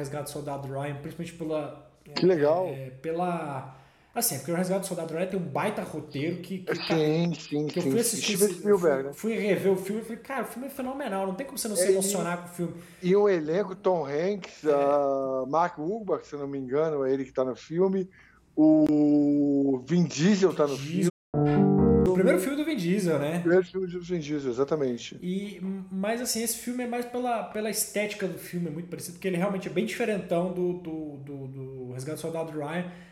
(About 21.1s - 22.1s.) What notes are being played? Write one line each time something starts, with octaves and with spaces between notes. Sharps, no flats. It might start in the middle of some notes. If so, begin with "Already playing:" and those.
D3
G3
D#2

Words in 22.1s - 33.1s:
O primeiro filme do Vin Diesel, né? O primeiro filme do Vin Diesel, exatamente. E, mas assim, esse filme é mais pela, pela estética do filme, é muito parecido, porque ele realmente é bem diferentão do, do, do, do Resgate do Soldado Ryan.